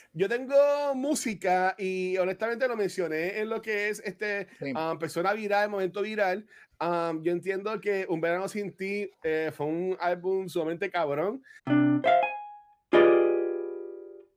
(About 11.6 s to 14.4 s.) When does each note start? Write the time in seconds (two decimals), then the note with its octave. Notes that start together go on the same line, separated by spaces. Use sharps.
11.67 C3 D4
12.04 C5 E5 F5
12.23 G#5
12.93 F4 G4 G#4 B4 D5 D#5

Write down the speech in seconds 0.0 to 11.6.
Yo tengo música y honestamente lo mencioné en lo que es este um, persona viral, momento viral. Um, yo entiendo que Un Verano Sin Ti eh, fue un álbum sumamente cabrón.